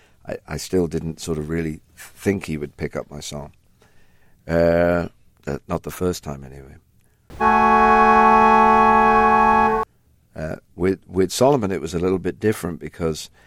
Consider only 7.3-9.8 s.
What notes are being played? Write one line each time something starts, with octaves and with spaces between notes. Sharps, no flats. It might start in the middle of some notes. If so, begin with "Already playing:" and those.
A3 F#4 G#5